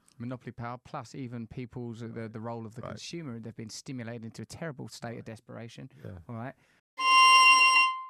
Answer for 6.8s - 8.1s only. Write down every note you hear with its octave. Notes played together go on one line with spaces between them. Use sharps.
C6 F7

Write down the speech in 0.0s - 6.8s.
Monopoly power, plus even people's the, the role of the Right. consumer. They've been stimulated into a terrible state of desperation. Yeah. All right.